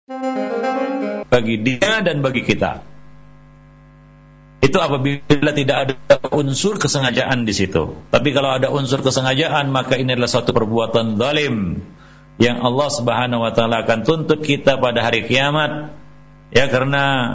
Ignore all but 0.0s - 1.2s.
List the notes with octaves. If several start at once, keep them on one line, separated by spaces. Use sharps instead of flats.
C4
C4
G#3
A#3
C4
C#4
G#3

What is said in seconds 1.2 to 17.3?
bagi dia dan bagi kita itu apabila tidak ada unsur kesengajaan di situ. Tapi kalau ada unsur kesengajaan maka ini adalah suatu perbuatan zalim yang Allah Subhanahu wa taala akan tuntut kita pada hari kiamat. Ya karena